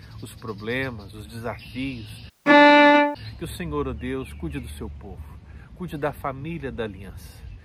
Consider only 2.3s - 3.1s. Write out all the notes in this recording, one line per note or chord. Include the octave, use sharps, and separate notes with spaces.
D4